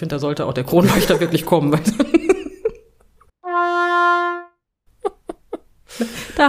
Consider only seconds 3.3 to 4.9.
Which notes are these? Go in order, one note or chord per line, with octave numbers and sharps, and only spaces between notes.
F4